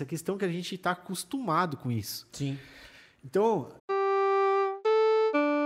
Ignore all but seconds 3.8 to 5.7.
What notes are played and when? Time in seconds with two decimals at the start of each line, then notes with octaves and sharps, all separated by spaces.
3.90 G4
4.85 A4
5.34 D4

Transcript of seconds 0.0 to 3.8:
A questão é que a gente está acostumado com isso. Sim. Então,